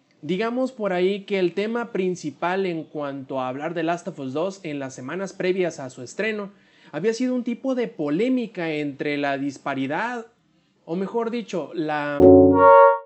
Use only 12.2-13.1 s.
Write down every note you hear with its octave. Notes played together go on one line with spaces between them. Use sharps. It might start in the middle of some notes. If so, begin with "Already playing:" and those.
Already playing: F#2 D3 F#3 C#4
A#4 C#5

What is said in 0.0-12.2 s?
digamos por ahí que el tema principal en cuanto a hablar de Last of Us 2 en las semanas previas a su estreno había sido un tipo de polémica entre la disparidad, o mejor dicho, la...